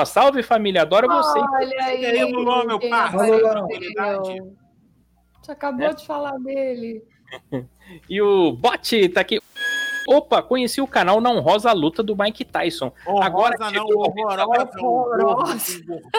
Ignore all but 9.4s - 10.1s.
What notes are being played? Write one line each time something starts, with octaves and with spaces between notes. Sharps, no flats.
G#6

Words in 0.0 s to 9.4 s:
Salve família, adoro vocês. Olha aí, E aí, Lulão, meu parceiro. Você acabou de falar dele. E o Bot tá aqui.